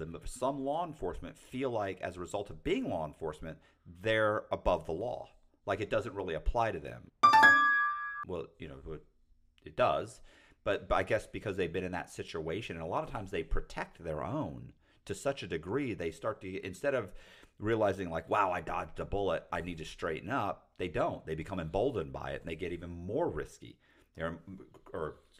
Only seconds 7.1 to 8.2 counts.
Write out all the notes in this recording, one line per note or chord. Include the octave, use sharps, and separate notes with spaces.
D6
A5
G#6